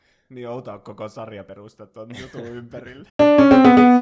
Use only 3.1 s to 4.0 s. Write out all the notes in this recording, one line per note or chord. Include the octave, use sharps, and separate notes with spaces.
D4
C#4
C4
B3
B3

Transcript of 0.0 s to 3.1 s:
Niin outoa koko sarja perustaa tuon jutun ympärille.